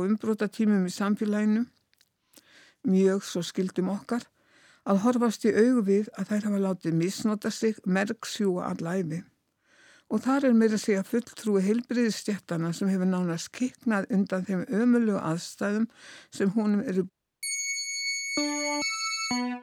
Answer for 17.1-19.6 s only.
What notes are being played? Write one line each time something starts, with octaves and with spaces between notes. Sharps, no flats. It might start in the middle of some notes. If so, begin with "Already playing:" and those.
C#7
D4
E6
B3